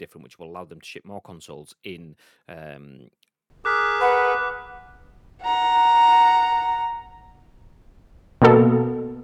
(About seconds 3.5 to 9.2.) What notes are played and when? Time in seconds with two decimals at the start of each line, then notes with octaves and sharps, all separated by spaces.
3.65 G#4 A#4 D6 F#6 B6
4.01 B4 F#5
5.44 F#5 A#5
8.42 B2 A#3 B3 A4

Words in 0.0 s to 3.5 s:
different, which will allow them to ship more consoles in um,